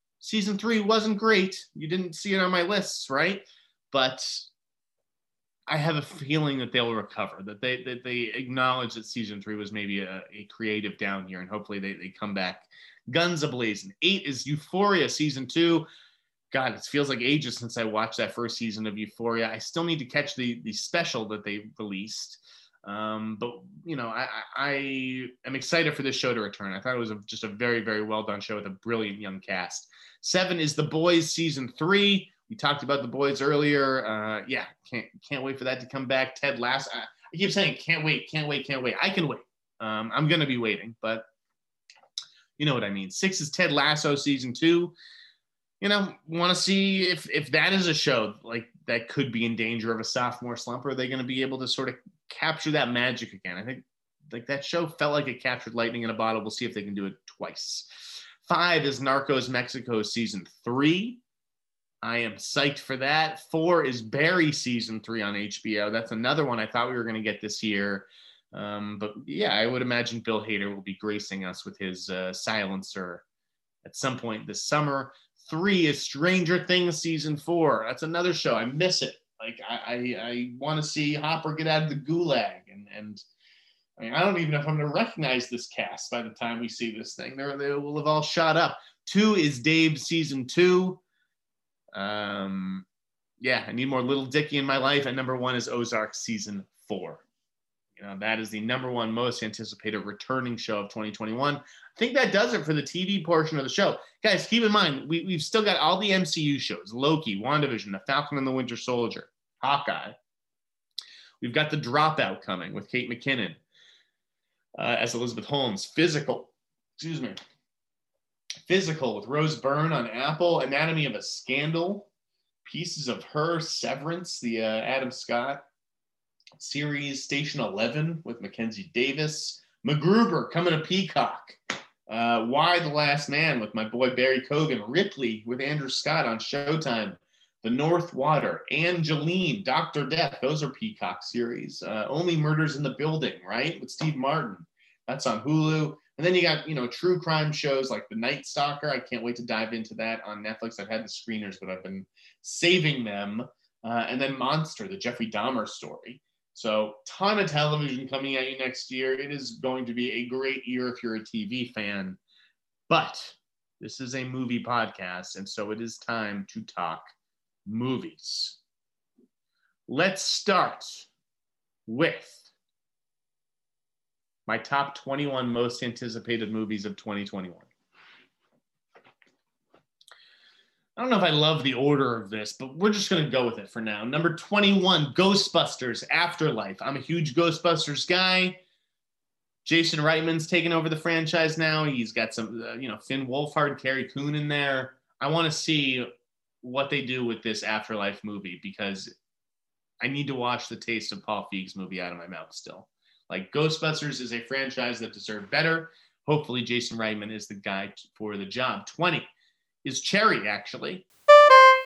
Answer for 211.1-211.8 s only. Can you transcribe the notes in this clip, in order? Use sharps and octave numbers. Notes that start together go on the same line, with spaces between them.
D5
C5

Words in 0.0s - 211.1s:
Season three wasn't great. You didn't see it on my lists, right? But I have a feeling that they'll recover, that they that they acknowledge that season three was maybe a, a creative down year, and hopefully they, they come back guns ablazing. Eight is Euphoria season two. God, it feels like ages since I watched that first season of Euphoria. I still need to catch the the special that they released. Um, but you know, I, I am excited for this show to return. I thought it was a, just a very, very well done show with a brilliant young cast. Seven is The Boys season three. We talked about The Boys earlier. Uh, yeah, can't can't wait for that to come back. Ted Lasso. I, I keep saying can't wait, can't wait, can't wait. I can wait. Um, I'm gonna be waiting, but you know what I mean. Six is Ted Lasso season two you know, want to see if if that is a show like that could be in danger of a sophomore slump. Are they going to be able to sort of capture that magic again? I think like that show felt like it captured lightning in a bottle. We'll see if they can do it twice. Five is Narcos Mexico season three. I am psyched for that. Four is Barry season three on HBO. That's another one I thought we were going to get this year. Um, but yeah, I would imagine Bill Hader will be gracing us with his uh, silencer at some point this summer. Three is Stranger Things season four. That's another show. I miss it. Like I, I, I want to see Hopper get out of the gulag, and and I mean I don't even know if I'm to recognize this cast by the time we see this thing. They're, they will have all shot up. Two is Dave season two. Um, yeah, I need more Little Dicky in my life, and number one is Ozark season four. That is the number one most anticipated returning show of 2021. I think that does it for the TV portion of the show. Guys, keep in mind, we, we've still got all the MCU shows Loki, WandaVision, The Falcon and the Winter Soldier, Hawkeye. We've got The Dropout coming with Kate McKinnon uh, as Elizabeth Holmes. Physical, excuse me. Physical with Rose Byrne on Apple. Anatomy of a Scandal. Pieces of Her, Severance, the uh, Adam Scott series Station 11 with Mackenzie Davis. MacGruber coming to Peacock. Uh, Y the Last Man with my boy Barry Keoghan. Ripley with Andrew Scott on Showtime. The North Water. Angelyne, Dr. Death. Those are Peacock series. Uh, Only Murders in the Building, right? With Steve Martin. That's on Hulu. And then you got, you know, true crime shows like The Night Stalker. I can't wait to dive into that on Netflix. I've had the screeners, but I've been saving them. Uh, and then Monster, the Jeffrey Dahmer story. So, ton of television coming at you next year. It is going to be a great year if you're a TV fan. But this is a movie podcast, and so it is time to talk movies. Let's start with my top 21 most anticipated movies of 2021. I don't know if I love the order of this, but we're just going to go with it for now. Number 21, Ghostbusters Afterlife. I'm a huge Ghostbusters guy. Jason Reitman's taken over the franchise now. He's got some, uh, you know, Finn Wolfhard, Carrie Coon in there. I want to see what they do with this Afterlife movie because I need to wash the taste of Paul Feig's movie out of my mouth still. Like Ghostbusters is a franchise that deserved better. Hopefully, Jason Reitman is the guy for the job. 20 is Cherry, actually,